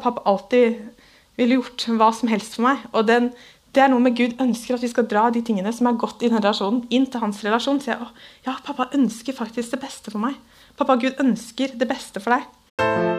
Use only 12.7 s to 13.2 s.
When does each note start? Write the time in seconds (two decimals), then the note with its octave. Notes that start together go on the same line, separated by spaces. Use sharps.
12.79 A2 A4 C5
12.96 F3 A3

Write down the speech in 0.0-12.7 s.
pappa alltid ville gjort hva som helst for meg. Og den, det er noe med Gud ønsker at vi skal dra de tingene som er godt i den relasjonen, inn til hans relasjon. Så jeg, ja, pappa ønsker faktisk det beste for meg. Pappa, Gud ønsker det beste for deg.